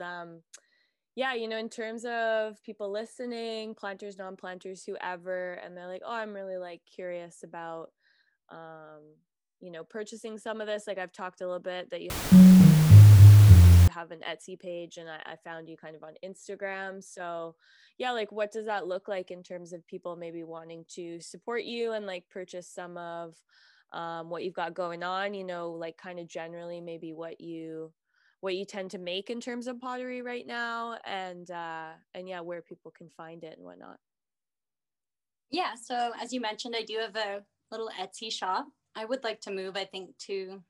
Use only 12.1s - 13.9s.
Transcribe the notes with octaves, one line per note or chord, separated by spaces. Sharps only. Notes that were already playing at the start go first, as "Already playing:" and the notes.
F#3
D#3
G#2
G#2
F2